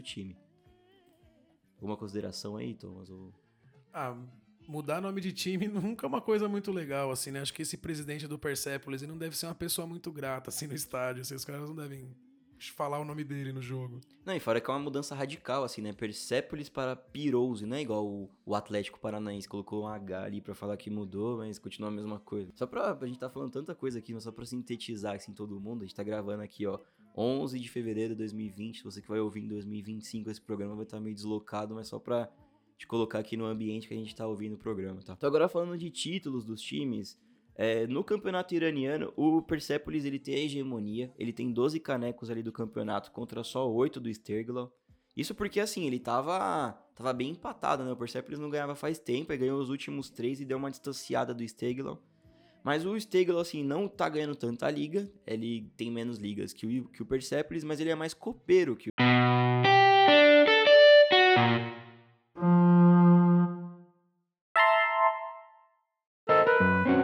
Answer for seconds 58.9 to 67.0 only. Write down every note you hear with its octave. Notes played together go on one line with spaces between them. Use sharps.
B2
G4
D4
A4
D5
F#4
A#2
F3
E5 A5 A#5 C6
A4 A#4 C5 D#5
A#4 B4
F#2
C4 C#4 F#4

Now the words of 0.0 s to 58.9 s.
time. Alguma consideração aí, Thomas? Ou... Ah, mudar nome de time nunca é uma coisa muito legal, assim, né? Acho que esse presidente do Persepolis não deve ser uma pessoa muito grata, assim, no estádio. Assim, os caras não devem falar o nome dele no jogo. Não, e fora que é uma mudança radical, assim, né? Persepolis para Pirose, não é igual o, o Atlético Paranaense colocou um H ali pra falar que mudou, mas continua a mesma coisa. Só pra, a gente tá falando tanta coisa aqui, mas só pra sintetizar, assim, todo mundo, a gente tá gravando aqui, ó, 11 de fevereiro de 2020, você que vai ouvir em 2025 esse programa vai estar tá meio deslocado, mas só pra de colocar aqui no ambiente que a gente tá ouvindo o programa, tá? Então agora falando de títulos dos times, é, no campeonato iraniano, o Persepolis ele tem a hegemonia, ele tem 12 canecos ali do campeonato contra só 8 do Sterglau. Isso porque, assim, ele tava, tava bem empatado, né? O Persepolis não ganhava faz tempo, ele ganhou os últimos três e deu uma distanciada do Sterglau. Mas o Steglau, assim, não tá ganhando tanta liga. Ele tem menos ligas que o, que o Persepolis, mas ele é mais copeiro que